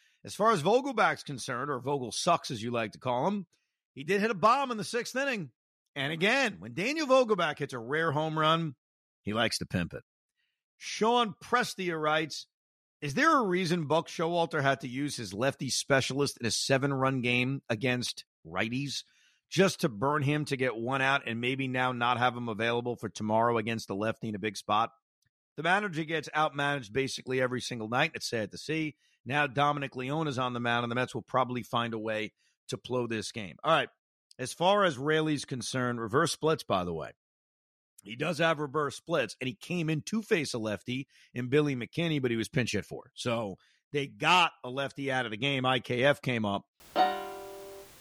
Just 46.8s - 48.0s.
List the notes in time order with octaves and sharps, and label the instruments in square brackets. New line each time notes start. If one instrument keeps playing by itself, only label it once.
[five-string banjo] G3 D#4 F4 F#5 A#5